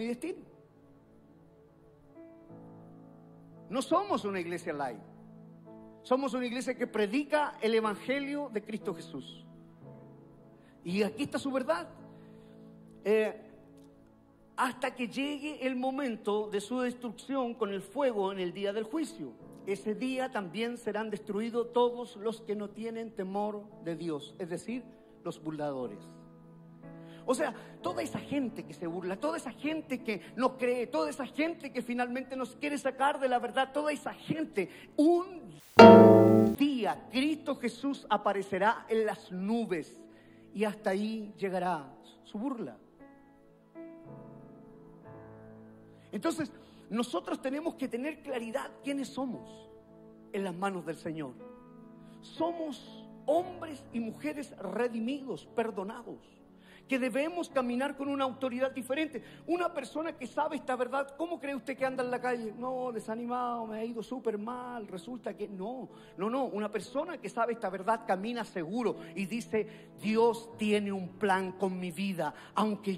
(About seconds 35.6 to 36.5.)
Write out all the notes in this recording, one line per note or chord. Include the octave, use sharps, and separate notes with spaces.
A2 F3 G3 A3 A#4 E5